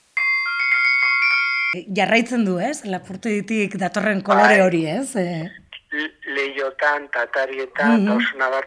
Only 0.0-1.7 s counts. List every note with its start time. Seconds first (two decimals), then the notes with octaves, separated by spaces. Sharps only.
0.17 C#6 C7
0.46 F6
0.60 C#7
0.72 F6 C7
0.85 C#7
1.02 C#6 C7
1.22 D7
1.31 F6 C#7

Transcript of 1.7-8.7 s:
jarraitzen du, ez? Lapurtu ditik datorren kolore bai. hori, ez? E. Leiotan, tatarietan, mm -hmm.